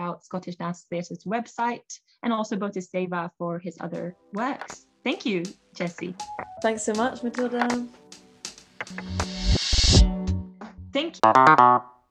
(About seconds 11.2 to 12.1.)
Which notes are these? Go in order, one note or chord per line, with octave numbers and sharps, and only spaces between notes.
A2
C3
D#3
B2